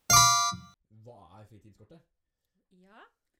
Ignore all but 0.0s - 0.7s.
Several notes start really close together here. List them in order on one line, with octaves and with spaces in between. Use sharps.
F5 D6 B5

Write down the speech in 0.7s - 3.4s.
hva er fritidskortet? Ja,